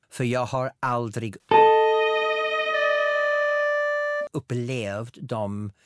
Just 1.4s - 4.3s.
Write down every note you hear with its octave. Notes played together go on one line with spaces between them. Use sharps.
A4 D#5
D5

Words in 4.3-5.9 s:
upplevt de